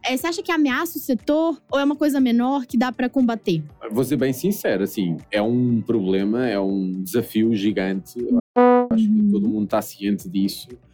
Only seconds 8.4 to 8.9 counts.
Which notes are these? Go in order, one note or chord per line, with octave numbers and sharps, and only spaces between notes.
B3